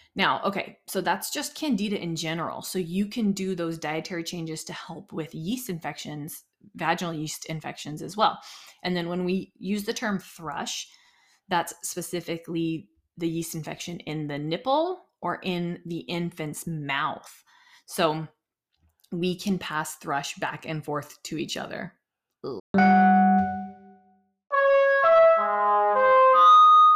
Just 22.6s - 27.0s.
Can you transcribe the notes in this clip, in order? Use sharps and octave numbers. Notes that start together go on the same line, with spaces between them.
G3 F#5
C#5
E5
G#3
C5
D#6